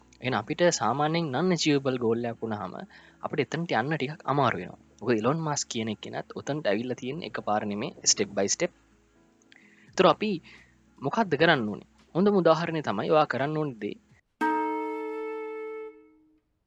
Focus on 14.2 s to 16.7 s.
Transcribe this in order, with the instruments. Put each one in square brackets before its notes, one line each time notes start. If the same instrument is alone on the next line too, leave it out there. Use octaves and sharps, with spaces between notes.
[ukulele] D#4 [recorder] A4